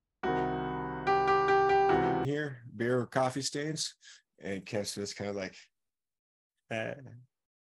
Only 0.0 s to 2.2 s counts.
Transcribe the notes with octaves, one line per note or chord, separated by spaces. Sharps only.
C2 C3 D#3 F#4
G4
G4
G4
G4
C#2 C3 E3 F#4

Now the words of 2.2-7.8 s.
here? Beer or coffee stains? And Kev's just kind of like, eh. a